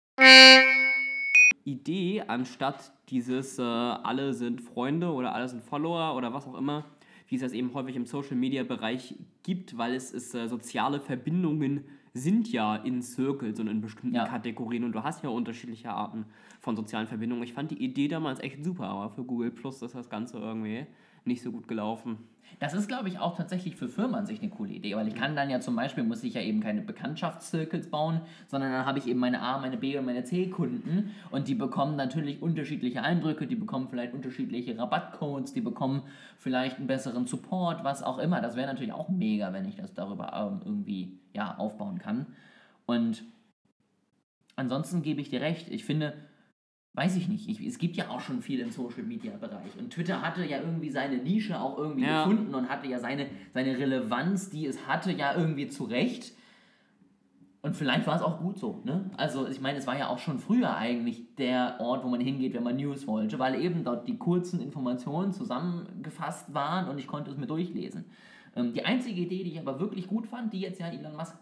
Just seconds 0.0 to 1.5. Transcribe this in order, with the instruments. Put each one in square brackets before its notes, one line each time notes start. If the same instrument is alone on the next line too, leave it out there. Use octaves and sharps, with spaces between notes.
[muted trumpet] C4 [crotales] C#7
[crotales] D#7